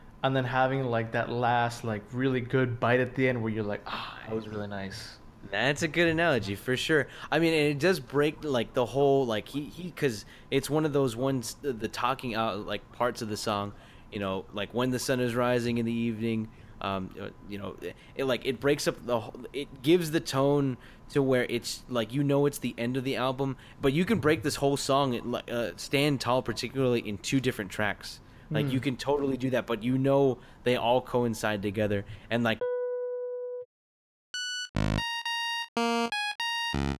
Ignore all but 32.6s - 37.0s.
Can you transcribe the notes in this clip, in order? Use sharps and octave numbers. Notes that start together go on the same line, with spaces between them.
B4
F#6
G#1
A#5
A#5
A#3
G#5
A#5
C#2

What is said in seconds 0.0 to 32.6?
and then having like that last like really good bite at the end where you're like ah that was really nice That's a good analogy for sure. I mean, and it does break like the whole like he he because it's one of those ones the, the talking out like parts of the song. You know, like when the sun is rising in the evening. Um, you know, it, it like it breaks up the. whole It gives the tone to where it's like you know it's the end of the album, but you can break this whole song, uh, "Stand Tall," particularly in two different tracks. Like you can totally do that, but you know they all coincide together, and like